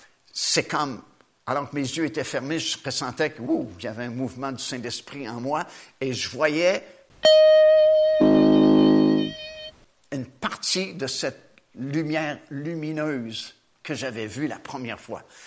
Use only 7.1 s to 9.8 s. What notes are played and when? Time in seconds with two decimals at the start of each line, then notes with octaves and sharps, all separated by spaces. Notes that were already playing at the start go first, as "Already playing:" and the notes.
7.25 D#5
8.20 G#1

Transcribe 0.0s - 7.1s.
c'est comme, alors que mes yeux étaient fermés, je ressentais qu'il y avait un mouvement du Saint-Esprit en moi et je voyais